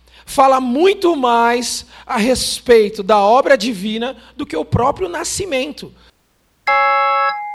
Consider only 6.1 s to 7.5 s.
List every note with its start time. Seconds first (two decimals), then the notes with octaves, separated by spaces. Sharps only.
6.67 C#5 G#5 E6 G#6 C7